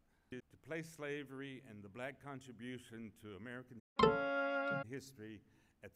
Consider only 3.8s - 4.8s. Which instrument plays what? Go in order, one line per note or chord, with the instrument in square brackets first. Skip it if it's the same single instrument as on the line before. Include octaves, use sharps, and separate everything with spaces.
[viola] C#4 F5 [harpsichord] A4 C6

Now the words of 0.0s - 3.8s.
to place slavery and the black contribution to American